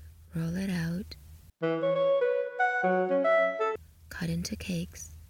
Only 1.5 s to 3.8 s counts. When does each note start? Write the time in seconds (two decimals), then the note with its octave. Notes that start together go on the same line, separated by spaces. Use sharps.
1.62 E3
1.82 C#5
1.96 C#5
2.21 B4
2.60 F#5
2.84 F#3
3.10 C#4
3.24 E5
3.60 A4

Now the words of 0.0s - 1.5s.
roll it out,